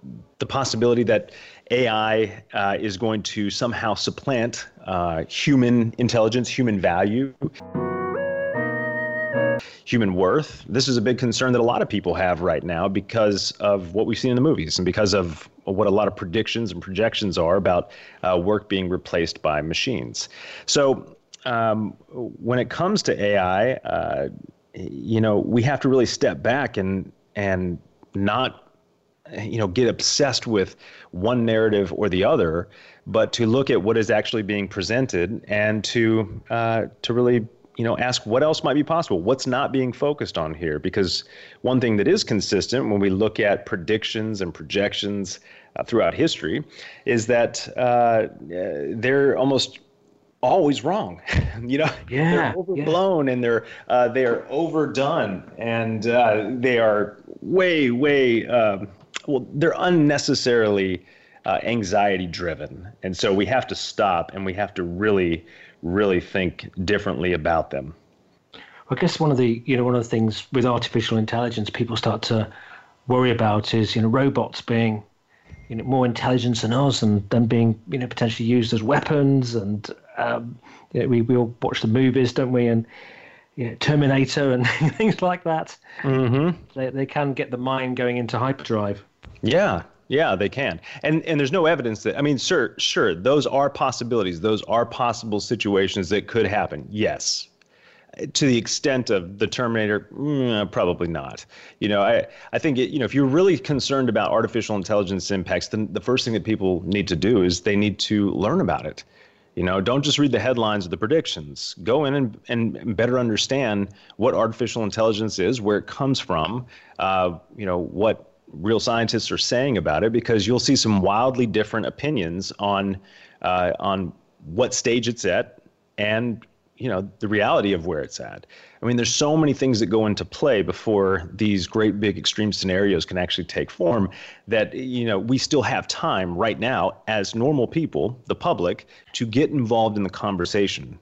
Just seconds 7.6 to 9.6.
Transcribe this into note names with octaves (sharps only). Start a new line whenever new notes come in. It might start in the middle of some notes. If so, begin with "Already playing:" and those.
Already playing: F#2 B3
F#2 F3 B3 F#4
C#5
B2 A#3 D#4 D#5
B2 A#3 D#4 C#5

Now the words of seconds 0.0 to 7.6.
the possibility that AI uh, is going to somehow supplant uh, human intelligence, human value,